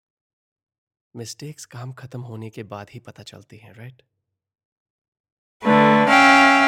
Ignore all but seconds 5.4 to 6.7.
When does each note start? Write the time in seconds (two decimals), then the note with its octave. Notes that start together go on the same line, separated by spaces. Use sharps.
5.63 D3 A3 B4
6.08 C#4 E5 F5 G5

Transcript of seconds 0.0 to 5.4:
मिस्टेक्स काम खत्म होने के बाद ही पता चलती हैं राइट